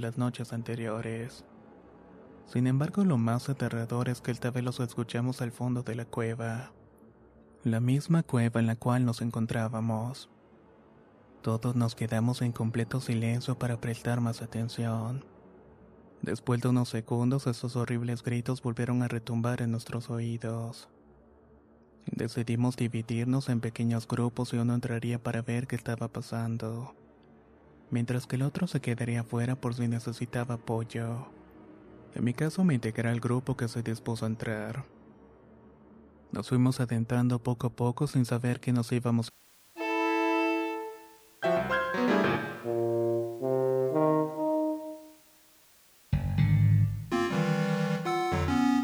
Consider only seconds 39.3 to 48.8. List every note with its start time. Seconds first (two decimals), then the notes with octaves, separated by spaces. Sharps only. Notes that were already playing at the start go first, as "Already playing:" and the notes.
39.78 E4 A4
41.43 F3 F#4 E5 G5 G6
41.56 C2
41.70 C5 C6 F6 G6 G#6
41.94 F#3 B3
42.08 G3 A3 A#3 D4 E4 G#4
42.23 G1 A#2 G6
42.65 A#2
43.42 C3
43.92 D#3
44.35 D#4
46.12 F#1
46.38 G#1 D3
47.12 A#3 C4 F4
47.30 D#3 E3 G3
48.05 F4 F#5 E6
48.32 F2 D3 F#3
48.48 B3 C#4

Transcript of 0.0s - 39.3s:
las noches anteriores. Sin embargo, lo más aterrador es que esta vez los escuchamos al fondo de la cueva. La misma cueva en la cual nos encontrábamos. Todos nos quedamos en completo silencio para prestar más atención. Después de unos segundos, esos horribles gritos volvieron a retumbar en nuestros oídos. Decidimos dividirnos en pequeños grupos y uno entraría para ver qué estaba pasando, mientras que el otro se quedaría fuera por si necesitaba apoyo. En mi caso me integré al grupo que se dispuso a entrar. Nos fuimos adentrando poco a poco sin saber qué nos íbamos